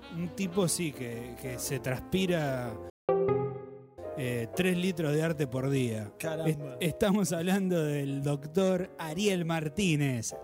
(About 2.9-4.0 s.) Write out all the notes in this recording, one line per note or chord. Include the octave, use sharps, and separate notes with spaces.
F3 G4
C3 G#4